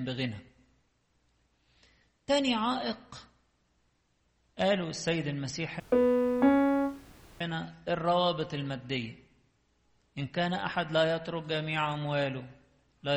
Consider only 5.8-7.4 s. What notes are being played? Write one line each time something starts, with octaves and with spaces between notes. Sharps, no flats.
B3
C#4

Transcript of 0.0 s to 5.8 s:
بغنى. تاني عائق. قالوا السيد المسيح